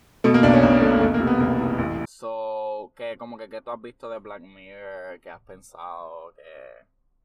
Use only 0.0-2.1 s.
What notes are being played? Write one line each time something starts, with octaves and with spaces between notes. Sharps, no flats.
B2 A3
A#3
B1 D4
C#4
B1
A#3
B2 A3
A#3
E1 A3
A#3
C3
B3
E1 A#3
E2
A1